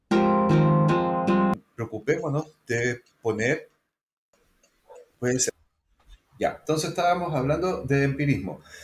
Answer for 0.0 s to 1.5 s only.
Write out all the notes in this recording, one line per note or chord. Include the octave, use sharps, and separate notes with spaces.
F3 G#3 C4 G4 A#4
D#3 F3 C4 G4 A#4
F3 G#3 C4
F3 G3 G#3 C4